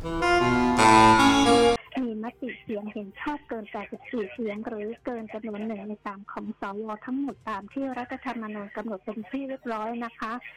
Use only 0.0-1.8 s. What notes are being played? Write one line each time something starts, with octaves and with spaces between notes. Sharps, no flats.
E3
F4
B2
A2
C#4
A#3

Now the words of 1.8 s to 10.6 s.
มีมติเสียงเห็นชอบเกิน 84เสียงหรือเกินจำนวนหนึ่งในสามของสวทั้งหมดตามที่รัฐธรรมนูญกำหนดเป็นที่เรียบร้อยนะคะ